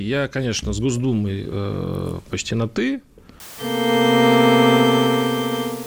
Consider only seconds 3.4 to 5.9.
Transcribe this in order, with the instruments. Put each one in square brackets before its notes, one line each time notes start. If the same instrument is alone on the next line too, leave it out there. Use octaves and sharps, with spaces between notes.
[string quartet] C3 A#3 B3 A4 D6 G6